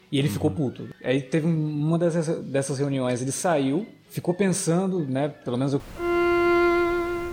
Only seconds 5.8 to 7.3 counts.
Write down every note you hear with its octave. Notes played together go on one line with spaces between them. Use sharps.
F4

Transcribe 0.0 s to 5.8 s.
E ele uhum. ficou puto. Aí teve uma dessas, dessas reuniões, ele saiu, ficou pensando, né, pelo menos é o